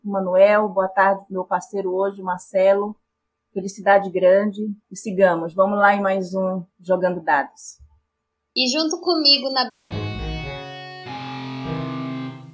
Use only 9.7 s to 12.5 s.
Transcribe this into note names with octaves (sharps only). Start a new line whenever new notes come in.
G#2 E3 G#3 F#4
A#1 D#3
C#3
C3 G#5
D#3 E3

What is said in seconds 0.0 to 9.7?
para o Manuel. Boa tarde para meu parceiro hoje, Marcelo. Felicidade grande. E sigamos. Vamos lá em mais um Jogando Dados. E junto comigo na